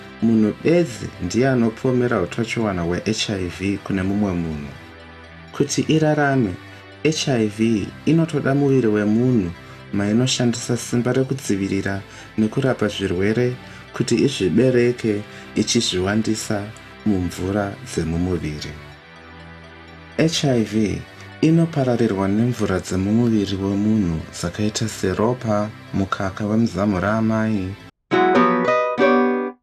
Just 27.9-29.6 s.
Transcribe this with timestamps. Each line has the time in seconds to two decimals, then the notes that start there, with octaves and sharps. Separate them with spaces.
28.11 F#3 G#3 E4 F#4
28.35 F3 F#3 B3 G4 B4 C#5
28.65 B4 D#5
28.98 B3 D4 G4 C#5